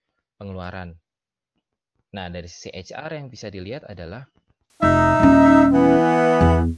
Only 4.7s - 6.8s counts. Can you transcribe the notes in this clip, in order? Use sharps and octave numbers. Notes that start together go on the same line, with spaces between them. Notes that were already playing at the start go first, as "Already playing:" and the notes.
F1 D#4 E5
D#1 C#4
E3 B3
E2